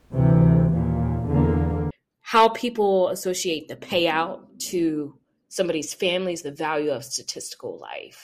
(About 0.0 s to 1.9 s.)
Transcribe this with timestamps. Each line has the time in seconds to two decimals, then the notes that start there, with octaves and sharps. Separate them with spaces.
0.14 D2 C3 E3
0.73 D#2 A#2
1.26 E2 D3 A#3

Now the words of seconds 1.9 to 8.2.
how people associate the payout to somebody's families the value of statistical life.